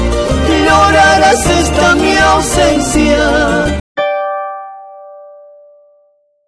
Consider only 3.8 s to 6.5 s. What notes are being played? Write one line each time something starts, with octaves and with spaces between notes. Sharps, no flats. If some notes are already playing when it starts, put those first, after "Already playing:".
D5 G5 A6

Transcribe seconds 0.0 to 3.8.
llorarás esta mi ausencia.